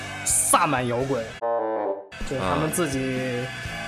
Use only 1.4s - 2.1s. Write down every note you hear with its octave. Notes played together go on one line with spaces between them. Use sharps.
A#2
A2
G#2
G2